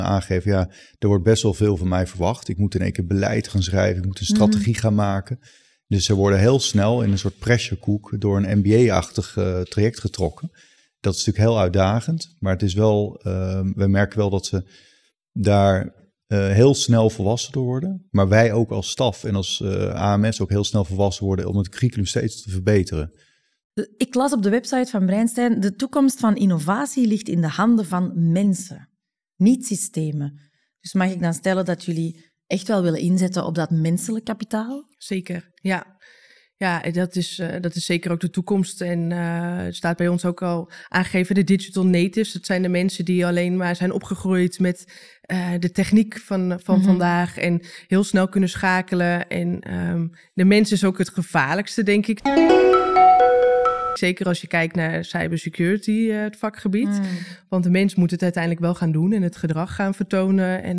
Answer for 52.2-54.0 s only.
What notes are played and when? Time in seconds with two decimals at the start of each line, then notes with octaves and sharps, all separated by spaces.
52.25 C#4
52.37 E4
52.49 F#4 B4
52.73 E6
52.96 F#5
53.20 B4
53.43 B4
53.65 E6